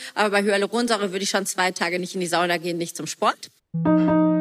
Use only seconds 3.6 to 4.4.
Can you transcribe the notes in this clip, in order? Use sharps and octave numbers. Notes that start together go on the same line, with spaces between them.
E3
F3 D#4
D#4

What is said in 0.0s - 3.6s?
Aber bei Hyaluronsäure würde ich schon zwei Tage nicht in die Sauna gehen, nicht zum Sport.